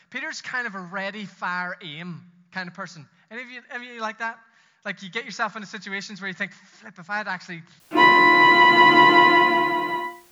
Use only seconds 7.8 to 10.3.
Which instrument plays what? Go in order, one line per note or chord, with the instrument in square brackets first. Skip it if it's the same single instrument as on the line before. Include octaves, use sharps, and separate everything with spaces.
[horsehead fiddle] F4 B5